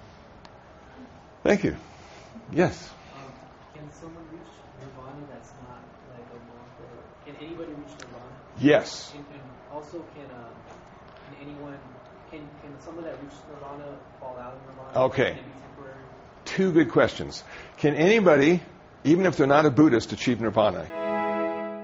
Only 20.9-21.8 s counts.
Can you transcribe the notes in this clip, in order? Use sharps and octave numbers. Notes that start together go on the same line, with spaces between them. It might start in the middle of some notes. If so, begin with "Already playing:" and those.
Already playing: G#3 E4 G#4 B4 E5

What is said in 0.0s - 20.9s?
Thank you. Yes. Um, can someone reach nirvana that's not like a monk, or can anybody reach nirvana? Yes. And, and also, can uh, can anyone can can someone that reaches nirvana fall out of nirvana? Okay. Can it be temporary? Two good questions. Can anybody, even if they're not a Buddhist, achieve nirvana?